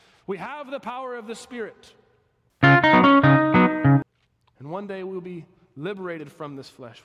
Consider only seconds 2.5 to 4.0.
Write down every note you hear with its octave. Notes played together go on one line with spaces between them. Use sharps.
C#3 F4
D#4
F#3 B3
C#4
C#3 D#4
F#3 B3
C#3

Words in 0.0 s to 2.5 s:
We have the power of the Spirit.